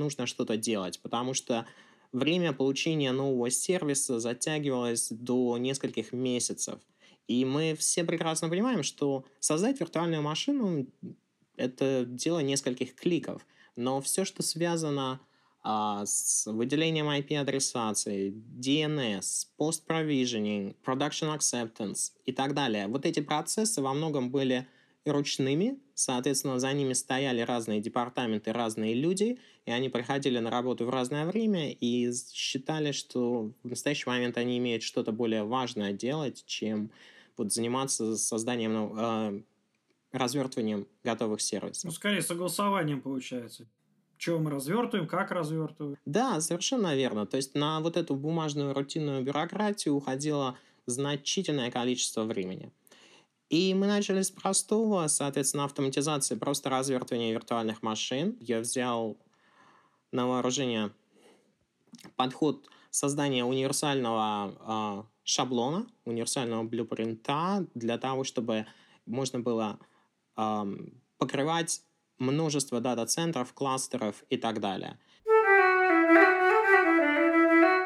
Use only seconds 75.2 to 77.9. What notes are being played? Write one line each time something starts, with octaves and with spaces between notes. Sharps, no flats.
A4
G4
F#4
E4
E4
G4
F#4
F#4
A4
G4
F#4
E4
D4
E4
E4
E4
F#4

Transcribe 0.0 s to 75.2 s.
нужно что-то делать, потому что время получения нового сервиса затягивалось до нескольких месяцев. И мы все прекрасно понимаем, что создать виртуальную машину— это дело нескольких кликов. Но все, что связано а, с выделением IP-адресации, DNS, post-provisioning, production acceptance и так далее. Вот эти процессы во многом были ручными, соответственно, за ними стояли разные департаменты, разные люди, и они приходили на работу в разное время и считали, что в настоящий момент они имеют что-то более важное делать, чем вот заниматься созданием, э, развертыванием готовых сервисов. Ну, скорее, согласованием получается что мы развертываем, как развертываем. Да, совершенно верно. То есть на вот эту бумажную рутинную бюрократию уходило значительное количество времени. И мы начали с простого, соответственно, автоматизации, просто развертывания виртуальных машин. Я взял на вооружение подход создания универсального э, шаблона, универсального блюпринта для того, чтобы можно было э, покрывать множество дата-центров, кластеров и так далее.